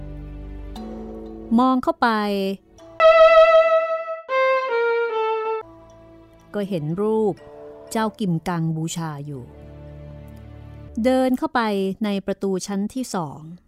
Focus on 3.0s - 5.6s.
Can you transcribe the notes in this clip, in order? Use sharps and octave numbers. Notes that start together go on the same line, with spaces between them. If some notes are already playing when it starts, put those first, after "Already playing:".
Already playing: E5
C5
A#4
A4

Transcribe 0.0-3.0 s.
มองเข้าไป